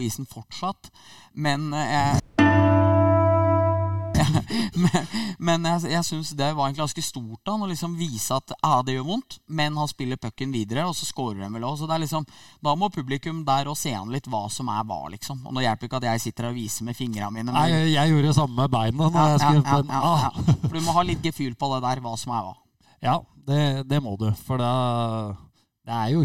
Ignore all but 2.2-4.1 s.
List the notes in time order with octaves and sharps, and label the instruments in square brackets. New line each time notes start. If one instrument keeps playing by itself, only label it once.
[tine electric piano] G2 [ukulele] D4 [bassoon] E4